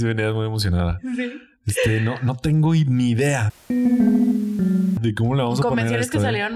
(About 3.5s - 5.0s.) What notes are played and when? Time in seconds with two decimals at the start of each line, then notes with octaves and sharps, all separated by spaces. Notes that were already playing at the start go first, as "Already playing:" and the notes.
3.70 B3
3.85 A#3
4.00 G#3
4.59 F#3